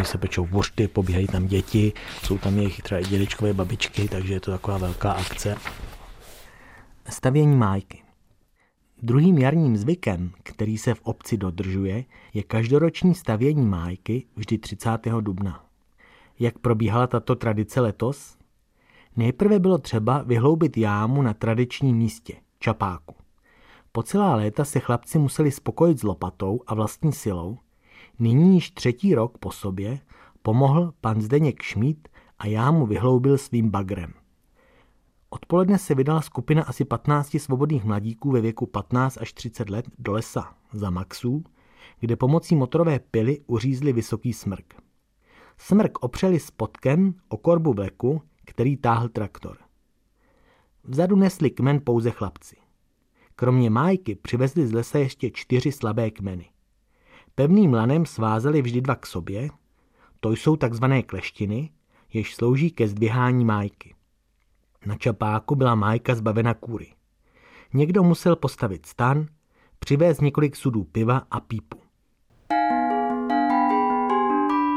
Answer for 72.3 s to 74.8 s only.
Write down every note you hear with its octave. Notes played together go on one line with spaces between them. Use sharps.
D#4 F5 G#5
B3
G#4
B3
D4 F5 G#5
B3 G5 B5
G#4 G5 B5
B3
G4 G#5 C6
D4
D4 B5 D6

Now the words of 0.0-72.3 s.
se pečou vošty, pobíhají tam děti, jsou tam jejich třeba i dědečkové babičky, takže je to taková velká akce. Stavění májky. Druhým jarním zvykem, který se v obci dodržuje, je každoroční stavění májky vždy 30. dubna. Jak probíhala tato tradice letos? Nejprve bylo třeba vyhloubit jámu na tradičním místě, čapáku. Po celá léta se chlapci museli spokojit s lopatou a vlastní silou. Nyní již třetí rok po sobě pomohl pan Zdeněk Šmít a jámu vyhloubil svým bagrem. Odpoledne se vydala skupina asi 15 svobodných mladíků ve věku 15 až 30 let do lesa za Maxů, kde pomocí motorové pily uřízli vysoký smrk. Smrk opřeli spodkem o korbu vleku, který táhl traktor. Vzadu nesli kmen pouze chlapci. Kromě májky přivezli z lesa ještě čtyři slabé kmeny. Pevným lanem svázali vždy dva k sobě, to jsou takzvané kleštiny, jež slouží ke zdvihání májky. Na čapáku byla májka zbavena kůry. Někdo musel postavit stan, přivést několik sudů piva a pípu.